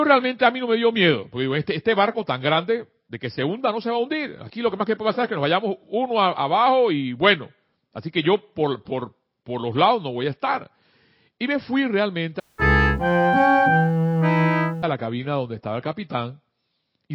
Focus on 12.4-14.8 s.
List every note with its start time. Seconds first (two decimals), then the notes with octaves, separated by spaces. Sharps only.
12.60 C#2 E4 G#4 A4
13.02 F3 G5
13.37 C#4
13.70 E3
14.23 D#4 E4